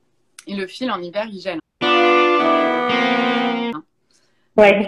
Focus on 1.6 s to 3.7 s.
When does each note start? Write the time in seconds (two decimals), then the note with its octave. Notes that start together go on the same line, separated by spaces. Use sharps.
1.82 B3 D4 F4 B4 D6
2.39 D2 D#3 B3 E4
2.89 F3 A#3 C4